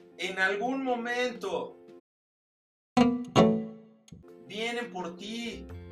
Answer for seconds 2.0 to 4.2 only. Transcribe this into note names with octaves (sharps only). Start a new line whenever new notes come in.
A#3 B3
C#3 E3 F#3 A3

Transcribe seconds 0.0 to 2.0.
en algún momento